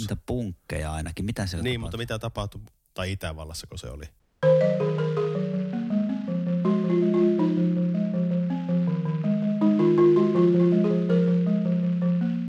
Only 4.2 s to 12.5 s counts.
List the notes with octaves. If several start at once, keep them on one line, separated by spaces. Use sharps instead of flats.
D#3 C5
F#3 D#5
D#3 G#4
D#3 A#4
D#3 G#4
F#3
F#3
A#3
G#3
C4
F3
F3
G#3 F#4
F3
F4
G#3
F4
G#3
F3 D#4
F3
F3
G#3
F3
F3
C4
F3
D#3
D#3
G#3
G#3
G#3 D#4
D#3 F4
D#3 F4
G#3 F#4
F3 F4
F3
F4
G#3
G#4
F3
F3 A#4
F3
G#3
F3
F3
F3
A#3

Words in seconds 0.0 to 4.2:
niitä punkkeja ainakin. Mitä siellä Niin, tapahtui? mutta mitä tapahtui, tai Itävallassa kun se oli?